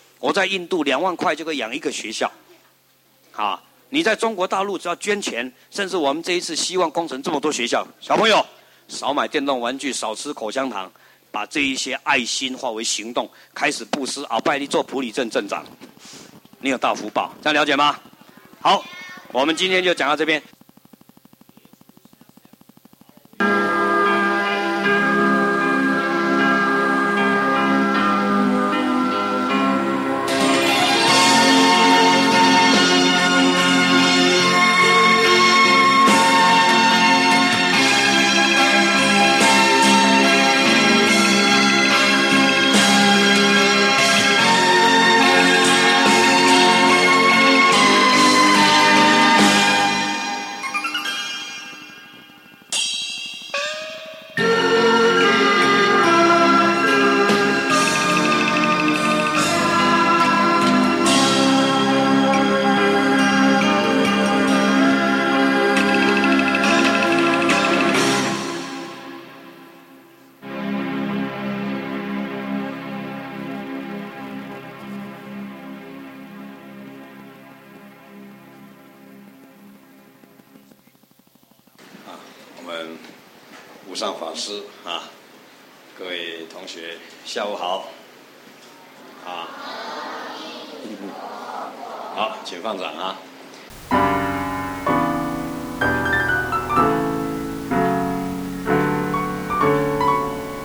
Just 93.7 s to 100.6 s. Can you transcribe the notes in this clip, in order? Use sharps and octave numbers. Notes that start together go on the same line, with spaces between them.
F#2 C#3 G3 D4 B5
C#3 E3 B3 D4 C#6
E2 B2 G3 D4 G6
G6
A6
G6
F#6
E6
D6
C#3 E3 A3 E6
C#3 F#3 A3
G2 D3 F#3 A3
C#6
D6
D3 A3 C#4 C#6
B5
C#6